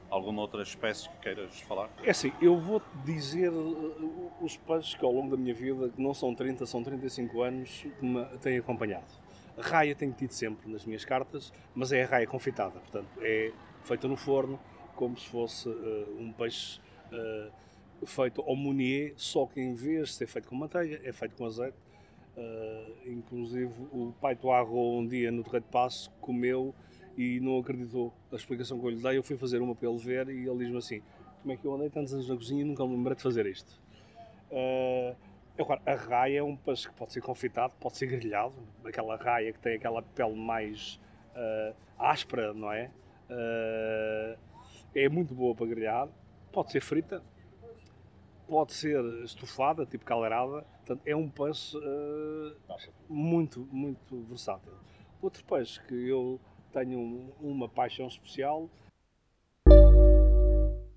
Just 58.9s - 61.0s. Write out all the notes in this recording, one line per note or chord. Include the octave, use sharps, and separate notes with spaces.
G#1 D5